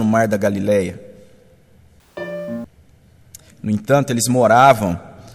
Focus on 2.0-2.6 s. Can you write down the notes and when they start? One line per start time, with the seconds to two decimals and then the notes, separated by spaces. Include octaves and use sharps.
2.17 F3 D5
2.48 A#2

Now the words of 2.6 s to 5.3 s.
No entanto, eles moravam